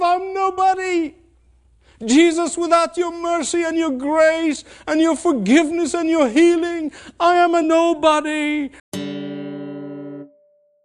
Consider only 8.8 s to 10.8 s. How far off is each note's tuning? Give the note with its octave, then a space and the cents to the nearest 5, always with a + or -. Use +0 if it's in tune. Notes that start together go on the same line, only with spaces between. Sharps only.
D3 -40 G3 +0